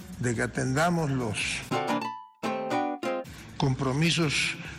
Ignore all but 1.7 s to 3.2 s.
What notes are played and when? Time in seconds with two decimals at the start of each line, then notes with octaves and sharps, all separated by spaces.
1.71 D3 C4 F4 F#4 A4 D5
1.88 C2 E3 A#3 D4 B4 G#5
2.01 A5 B5
2.43 D#2 A3 C4 G4 C5 G5
2.70 B3 D4 F#4 B4 G5
3.03 G#3 C4 F4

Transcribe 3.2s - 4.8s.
compromisos